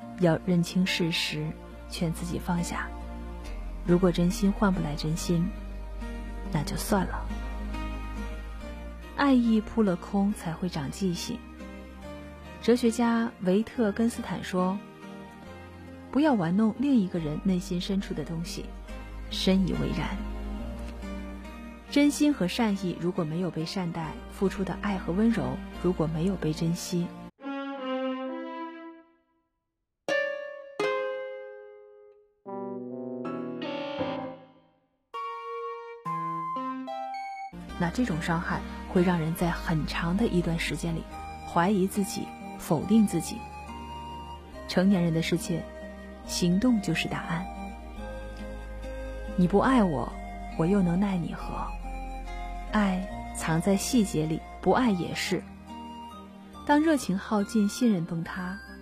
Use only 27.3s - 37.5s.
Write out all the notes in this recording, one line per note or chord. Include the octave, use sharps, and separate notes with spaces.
C#4
C4
E4
C#5 D5
G#4 C5
B2 G3
C3
E3 C#4 E6
D4 D#4 C#5
A1 C4
A#4 C#6
E3 C6
C4
E5 G5
C#7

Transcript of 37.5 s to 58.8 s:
那这种伤害会让人在很长的一段时间里怀疑自己、否定自己。成年人的世界，行动就是答案。你不爱我，我又能奈你何？爱藏在细节里，不爱也是。当热情耗尽，信任崩塌，